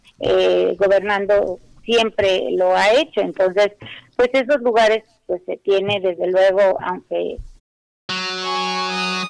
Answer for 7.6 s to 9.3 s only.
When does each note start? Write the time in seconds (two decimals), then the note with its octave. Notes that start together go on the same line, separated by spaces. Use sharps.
8.10 F#3
8.43 G#5 C#6
8.92 D#6